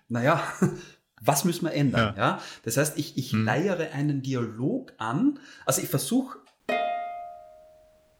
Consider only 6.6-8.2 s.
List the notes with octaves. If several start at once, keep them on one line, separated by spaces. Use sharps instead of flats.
D#5 F5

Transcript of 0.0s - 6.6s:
Naja, was müssen wir ändern? Ja. ja? Das heißt, ich, ich mhm. leiere einen Dialog an. Also ich versuche